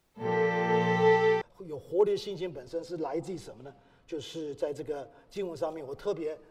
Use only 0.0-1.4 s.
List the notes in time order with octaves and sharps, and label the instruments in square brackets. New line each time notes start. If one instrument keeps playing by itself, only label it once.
[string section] A#2 F3 G4 A4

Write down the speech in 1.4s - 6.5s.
有活力信心本身是来自于什么呢？就是在这个经文上面，我特别